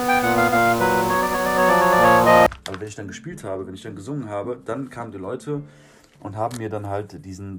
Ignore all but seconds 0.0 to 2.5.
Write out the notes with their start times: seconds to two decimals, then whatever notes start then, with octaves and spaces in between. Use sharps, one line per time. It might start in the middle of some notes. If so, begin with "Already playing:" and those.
Already playing: B3
0.08 G5
0.23 A#2 F#5
0.37 F5
0.52 A#2 F5
0.80 F#3 B4
1.09 B3 C#5
1.22 D5
1.33 C#5
1.38 F#3
1.45 D5
1.57 C#5
1.67 F3 D5
1.81 C#5
1.92 D5
1.97 A#2
2.03 C#5
2.26 F3 D#5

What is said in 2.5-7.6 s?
Aber wenn ich dann gespielt habe, wenn ich dann gesungen habe, dann kamen die Leute und haben mir dann halt diesen